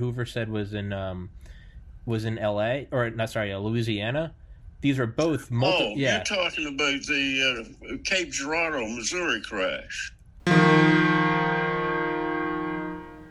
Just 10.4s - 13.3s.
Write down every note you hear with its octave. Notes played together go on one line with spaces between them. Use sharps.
D#3 F3